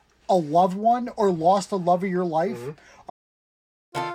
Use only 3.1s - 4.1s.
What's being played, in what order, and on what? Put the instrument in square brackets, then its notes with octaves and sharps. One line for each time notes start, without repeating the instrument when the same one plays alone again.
[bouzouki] D#3 A4 F5 [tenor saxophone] F4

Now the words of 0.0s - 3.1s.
a loved one or lost a love of your life, mm-hmm.